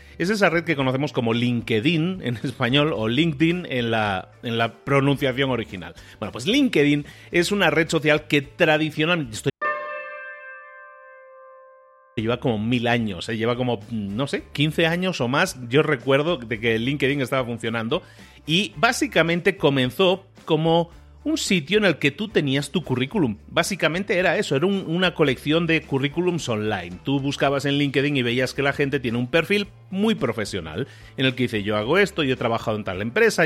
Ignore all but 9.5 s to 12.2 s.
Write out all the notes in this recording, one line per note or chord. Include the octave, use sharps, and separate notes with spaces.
C5 D5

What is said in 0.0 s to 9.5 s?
es esa red que conocemos como LinkedIn en español o LinkedIn en la, en la pronunciación original. Bueno, pues LinkedIn es una red social que tradicionalmente, esto